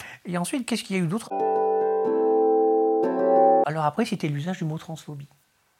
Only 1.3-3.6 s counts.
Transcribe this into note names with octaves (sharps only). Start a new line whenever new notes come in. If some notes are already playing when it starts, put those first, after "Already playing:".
Already playing: G3 D4 B4 E5
A4
B4
C5
A3 C4 E4 A4
F#3 C4 E4 A4
G4
F#4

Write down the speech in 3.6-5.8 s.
Alors après, c'était l'usage du mot transphobie.